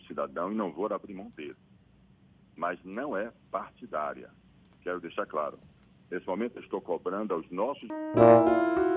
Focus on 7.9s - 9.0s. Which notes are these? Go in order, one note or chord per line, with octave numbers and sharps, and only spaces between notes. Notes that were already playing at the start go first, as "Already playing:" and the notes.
Already playing: D#4
A#2 E4
F4
F#4